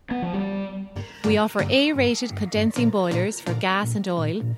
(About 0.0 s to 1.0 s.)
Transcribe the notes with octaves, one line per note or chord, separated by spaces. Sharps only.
B3
F3
G3